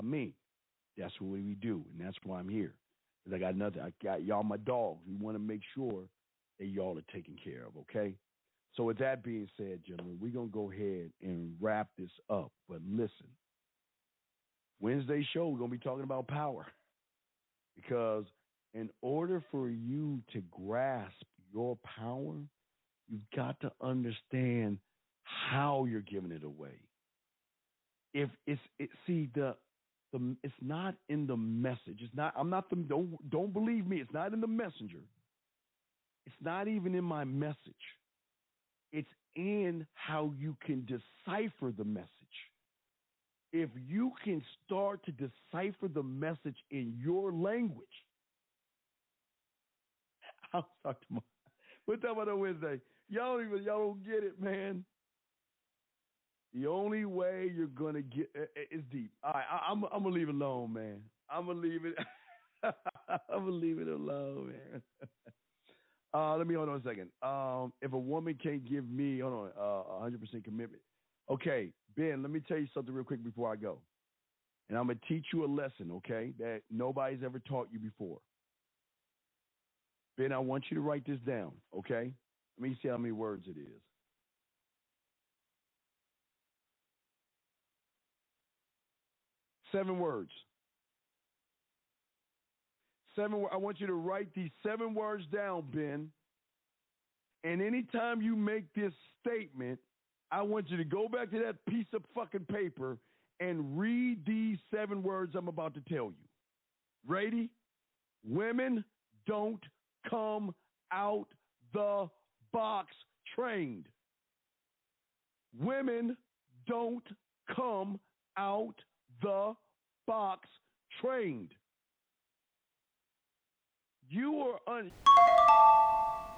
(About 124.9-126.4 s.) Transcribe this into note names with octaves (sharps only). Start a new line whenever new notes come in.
C#6
F5
E5
D6
A5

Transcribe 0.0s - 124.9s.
mean, that's what we do, and that's why I'm here. Because I got nothing. I got y'all my dogs. We want to make sure that y'all are taken care of, okay? So with that being said, gentlemen, we're going to go ahead and wrap this up. But listen, Wednesday show, we're going to be talking about power. Because in order for you to grasp your power, you've got to understand how you're giving it away. If it's it see the the it's not in the message. It's not I'm not the don't don't believe me. It's not in the messenger. It's not even in my message. It's in how you can decipher the message. If you can start to decipher the message in your language, I'll talk tomorrow. We'll talk about on Wednesday. Y'all don't even y'all don't get it, man. The only way you're gonna get eh, eh, it's deep. All right, I, I'm I'm gonna leave it alone, man. I'm gonna leave it. I'm gonna leave it alone, man. Uh, let me hold on a second. Um, if a woman can't give me, hold on, uh, 100% commitment. Okay, Ben, let me tell you something real quick before I go. And I'm going to teach you a lesson, okay, that nobody's ever taught you before. Ben, I want you to write this down, okay? Let me see how many words it is. Seven words. Seven. I want you to write these seven words down, Ben. And anytime you make this statement, I want you to go back to that piece of fucking paper and read these seven words I'm about to tell you. Ready? Women don't come out the box trained. Women don't come out the box trained. You are un,